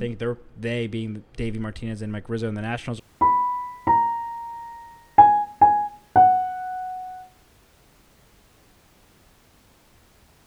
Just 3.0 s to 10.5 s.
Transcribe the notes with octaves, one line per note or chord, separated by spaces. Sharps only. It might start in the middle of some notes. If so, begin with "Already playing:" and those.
B5
A#5
G#5
G#5
F#5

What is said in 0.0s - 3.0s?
I think they're they being Davey Martinez and Mike Rizzo and the Nationals